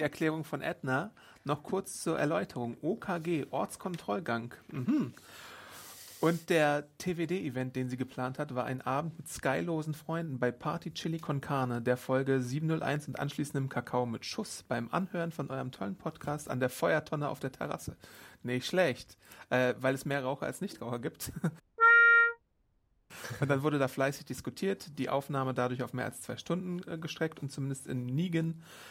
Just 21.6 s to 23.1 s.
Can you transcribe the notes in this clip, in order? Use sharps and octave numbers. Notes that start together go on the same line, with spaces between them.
A#4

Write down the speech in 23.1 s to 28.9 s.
und dann wurde da fleißig diskutiert, die Aufnahme dadurch auf mehr als zwei Stunden äh, gestreckt und zumindest in Nigen